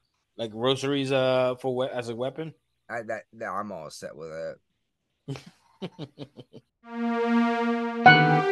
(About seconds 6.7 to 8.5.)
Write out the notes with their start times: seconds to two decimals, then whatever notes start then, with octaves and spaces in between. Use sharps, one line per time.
6.82 A#3
8.06 D3 D#3 B3 G4 F#5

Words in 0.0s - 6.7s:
like rosaries uh for we- as a weapon. I that, that I'm all set with it.